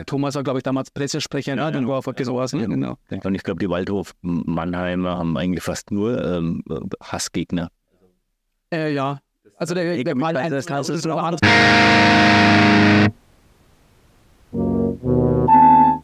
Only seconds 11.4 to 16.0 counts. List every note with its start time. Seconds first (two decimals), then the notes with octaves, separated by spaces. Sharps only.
11.43 G#2 A#3
14.54 C#2 F#2 A#3
15.03 D#2 B2
15.48 D#2 B3 C4 G#5 A5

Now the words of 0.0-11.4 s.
Thomas war, glaube ich, damals Pressesprecher, ne? dann war er ja, sowas. Genau. Und ich glaube, die Waldhof-Mannheimer haben eigentlich fast nur ähm, Hassgegner. Äh, ja. Also der, der Mal ein, das ist ein.